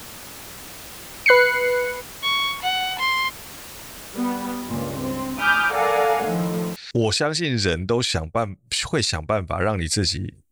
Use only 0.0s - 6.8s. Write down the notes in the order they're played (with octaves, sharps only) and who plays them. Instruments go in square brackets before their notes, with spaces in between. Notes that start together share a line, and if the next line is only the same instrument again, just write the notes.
[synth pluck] B4 F#6 C7 C#7
[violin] C#6
F#5
C6
[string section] G3 B3
C#2 G2 A#2
C4
G#5 B5 D6 D#6 F6 G6
A4 A#4 D5 F5 F#5 G#5
A2 D#3 F3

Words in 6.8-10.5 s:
我相信人都想办会想办法让你自己